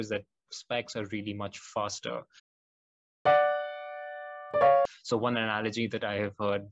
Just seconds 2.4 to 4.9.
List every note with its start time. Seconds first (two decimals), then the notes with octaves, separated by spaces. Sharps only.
3.25 D5 F#5
4.54 D5
4.61 C#5 F5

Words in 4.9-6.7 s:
So one analogy that I have heard